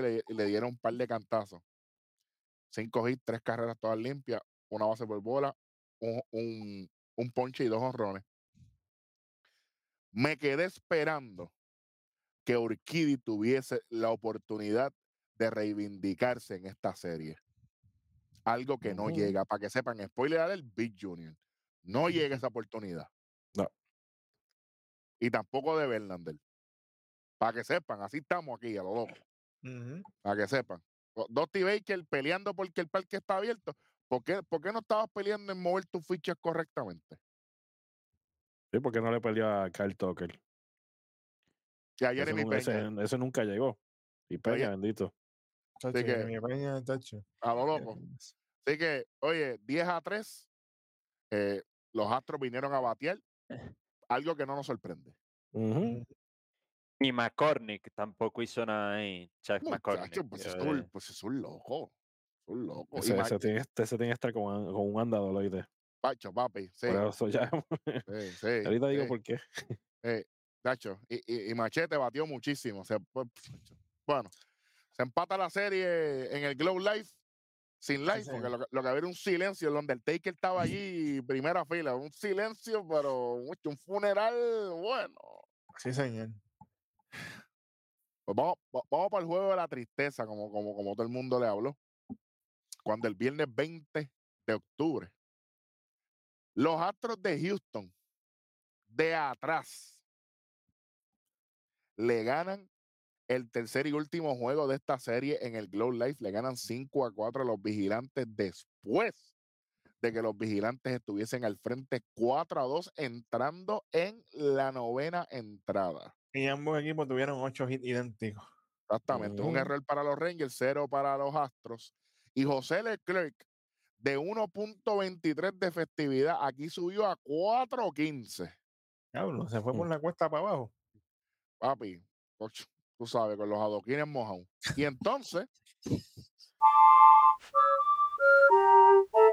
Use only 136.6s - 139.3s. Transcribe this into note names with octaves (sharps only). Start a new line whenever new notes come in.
A5 C6 D6
C#5 D6 E6
D6
C#5 F6
G4 A#5
A4 E5 A5 A#5